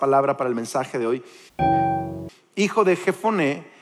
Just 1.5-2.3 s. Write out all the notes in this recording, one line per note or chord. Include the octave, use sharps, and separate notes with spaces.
F#2 C#3 E3 G5